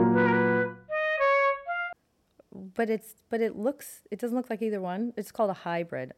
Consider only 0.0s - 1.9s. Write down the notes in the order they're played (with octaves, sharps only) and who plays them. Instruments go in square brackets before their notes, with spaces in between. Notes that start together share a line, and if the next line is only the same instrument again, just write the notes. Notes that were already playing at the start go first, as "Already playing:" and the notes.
Already playing: [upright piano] A#2 F#3 A#3
[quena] B4
A#4
B4
D#5
C#5
F5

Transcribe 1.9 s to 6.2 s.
but it's but it looks it doesn't look like either one. It's called a hybrid.